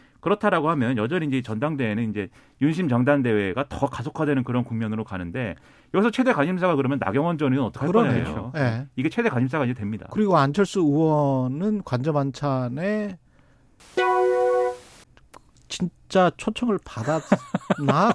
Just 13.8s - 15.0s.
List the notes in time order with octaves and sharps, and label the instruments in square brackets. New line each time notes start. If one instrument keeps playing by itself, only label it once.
[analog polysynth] F#4 B4 F#5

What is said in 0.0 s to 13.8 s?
그렇다라고 하면 여전히 이제 전당대회는 이제 윤심 정당 대회가 더 가속화되는 그런 국면으로 가는데 여기서 최대 관심사가 그러면 나경원 전 의원 어떻게 할 거냐예요. 그러네요. 예. 이게 최대 관심사가 이제 됩니다. 그리고 안철수 의원은 관저 반찬에